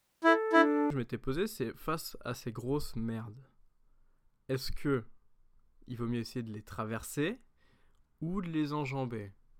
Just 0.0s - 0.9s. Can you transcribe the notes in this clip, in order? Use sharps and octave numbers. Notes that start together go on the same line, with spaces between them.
E4 A4
D4 E4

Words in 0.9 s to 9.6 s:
je m'étais posée, c'est face à ces grosses merdes, est-ce que il vaut mieux essayer de les traverser ou de les enjamber